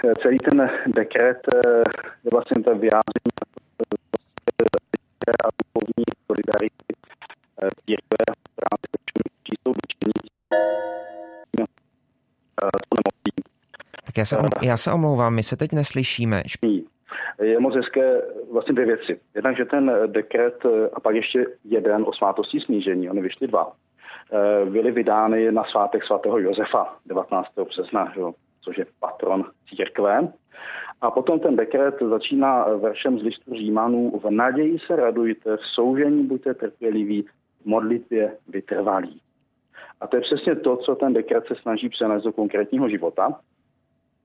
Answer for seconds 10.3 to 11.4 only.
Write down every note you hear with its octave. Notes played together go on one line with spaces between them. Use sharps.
E4 C5 D#5 F5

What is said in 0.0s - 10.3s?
celý ten dekret eh, je vlastně to vyjádření a duchovní eh.